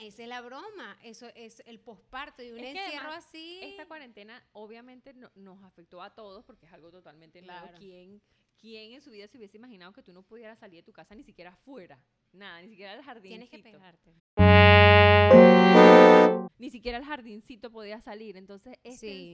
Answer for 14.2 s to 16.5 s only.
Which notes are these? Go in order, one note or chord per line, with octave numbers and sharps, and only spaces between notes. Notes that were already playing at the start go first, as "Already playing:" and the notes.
F#2 G#3
F#3 A#3 G4 C5
B3 D#4 A4